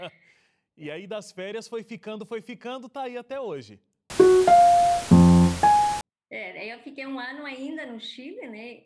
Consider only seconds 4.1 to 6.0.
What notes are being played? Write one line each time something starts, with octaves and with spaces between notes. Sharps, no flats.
F#4
F5
F2
G#5